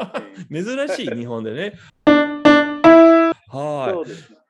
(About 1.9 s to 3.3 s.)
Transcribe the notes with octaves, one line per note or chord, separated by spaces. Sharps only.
D4
D4
E4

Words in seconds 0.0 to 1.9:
珍しい、日本でね。